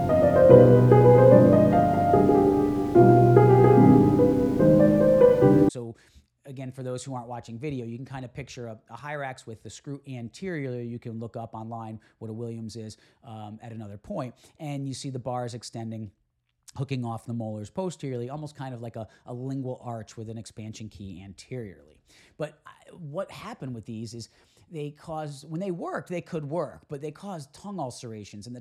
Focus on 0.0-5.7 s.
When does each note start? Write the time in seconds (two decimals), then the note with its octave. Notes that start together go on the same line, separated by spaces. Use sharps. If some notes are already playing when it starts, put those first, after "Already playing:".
Already playing: G1 F2 C3 F3 F5
0.09 D#5
0.22 D5
0.36 C5
0.49 B1 B2 G3 B4
0.91 G#4
1.05 B4
1.18 C5
1.31 G1 G2 F3 G#3 D5
1.53 D#5
1.72 F5
1.93 F5
2.13 D2 D3 G3 G#4
2.29 G#4
2.34 G4
2.95 B1 B2 G3 F4
3.36 G#4
3.49 G4
3.64 G#4
3.77 G#1 G2 D#3 G3
4.19 B4
4.59 D#2 D#3 G#3 C5
4.80 D5
5.00 C5
5.21 B4
5.41 D#2 D3 G3 G4